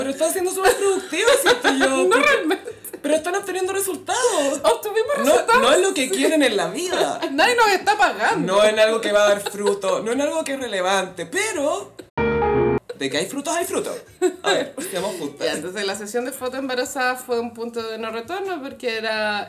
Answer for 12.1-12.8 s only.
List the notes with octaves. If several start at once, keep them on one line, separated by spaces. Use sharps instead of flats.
D2 A#4
G#4
C3 F3 A#3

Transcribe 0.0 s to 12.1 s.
Pero están siendo súper productivos, siento yo. no porque- realmente. Pero están obteniendo resultados. Obtuvimos No, resultados. no es lo que quieren en la vida. Nadie nos está pagando. No en algo que va a dar fruto, no en algo que es relevante, pero